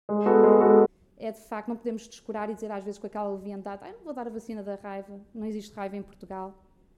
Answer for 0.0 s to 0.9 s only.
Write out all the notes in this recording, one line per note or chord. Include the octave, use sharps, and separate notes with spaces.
G#3
B3 F#4 A4
G#3
B3 F#4 A4